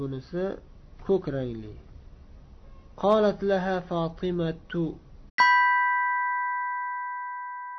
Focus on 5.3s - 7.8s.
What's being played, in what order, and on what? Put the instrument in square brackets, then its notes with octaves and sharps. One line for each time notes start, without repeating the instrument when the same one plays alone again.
[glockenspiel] B5 G6 B6